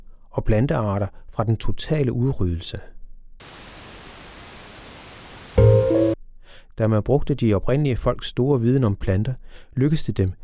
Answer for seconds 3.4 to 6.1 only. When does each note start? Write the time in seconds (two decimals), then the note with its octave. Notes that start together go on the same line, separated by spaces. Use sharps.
5.58 A2 G#4 A#4 C5
5.90 E4 C#5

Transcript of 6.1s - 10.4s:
Da man brugte de oprindelige folks store viden om planter, lykkedes det dem